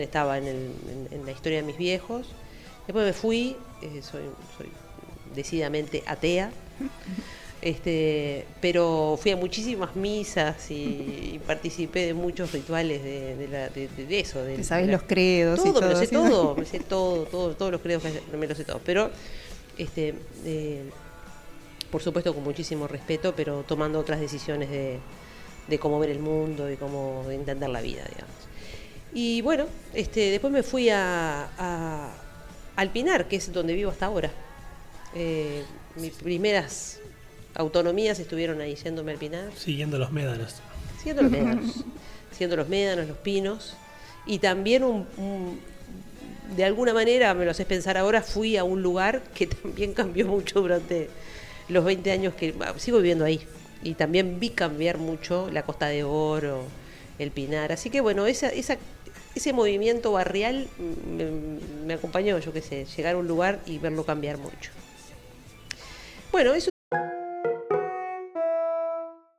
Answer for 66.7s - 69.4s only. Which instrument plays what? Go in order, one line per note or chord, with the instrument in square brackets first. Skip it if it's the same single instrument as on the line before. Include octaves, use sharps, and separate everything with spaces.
[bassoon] F4 [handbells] B4 G#5 G#6
[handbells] A#4
[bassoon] F#4 [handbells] G#4 B4
[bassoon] E4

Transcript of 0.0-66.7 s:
estaba en, la historia de mis viejos. Después me fui, eh, soy, soy decididamente atea. Este, pero fui a muchísimas misas y, y participé de muchos rituales de, de la- de- eso. de- la- los credos y todo, me lo sé ¿sí? todo, me sé todo, todo, todos los credos me, me lo sé todo. Pero, este, eh, por supuesto con muchísimo respeto, pero tomando otras decisiones de, de cómo ver el mundo y cómo entender la vida, digamos. Y bueno, este, después me fui a, a al Pinar, que es donde vivo hasta ahora. Eh, mis primeras autonomías estuvieron ahí yéndome al Pinar. Siguiendo los médanos. Siendo los médanos. siendo los médanos, los pinos. Y también un, un- de alguna manera, me lo haces pensar ahora, fui a un lugar que también cambió mucho durante los 20 años que bah, sigo viviendo ahí. Y también vi cambiar mucho la Costa de Oro, el Pinar. Así que bueno, esa, esa, ese movimiento barrial me, me acompañó, yo qué sé, llegar a un lugar y verlo cambiar mucho. Bueno, eso